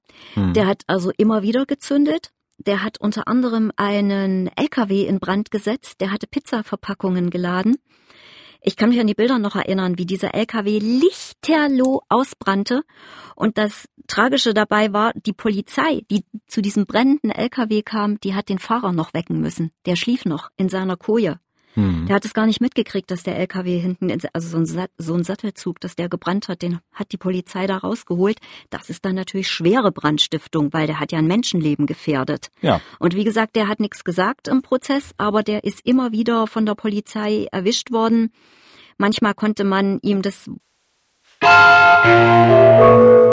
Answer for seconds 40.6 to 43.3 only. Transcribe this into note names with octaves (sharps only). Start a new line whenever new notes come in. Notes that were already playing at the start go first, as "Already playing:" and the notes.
G#4 F5 A5 B5 C6 F6
A#2 F4
G4 E5
A4 B4 C#6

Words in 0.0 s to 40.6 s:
Hm. Der hat also immer wieder gezündet. Der hat unter anderem einen LKW in Brand gesetzt. Der hatte Pizzaverpackungen geladen. Ich kann mich an die Bilder noch erinnern, wie dieser LKW lichterloh ausbrannte. Und das Tragische dabei war, die Polizei, die zu diesem brennenden LKW kam, die hat den Fahrer noch wecken müssen. Der schlief noch in seiner Koje. Hm. Der hat es gar nicht mitgekriegt, dass der LKW hinten, also so ein, so ein Sattelzug, dass der gebrannt hat, den hat die Polizei da rausgeholt. Das ist dann natürlich schwere Brandstiftung, weil der hat ja ein Menschenleben gefährdet. Ja. Und wie gesagt, der hat nichts gesagt im Prozess, aber der ist immer wieder von der Polizei erwischt worden. Manchmal konnte man ihm das